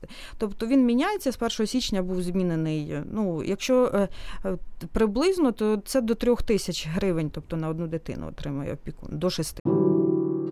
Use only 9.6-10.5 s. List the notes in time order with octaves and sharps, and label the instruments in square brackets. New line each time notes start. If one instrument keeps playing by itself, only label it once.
[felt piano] D3 E3 F#3 G3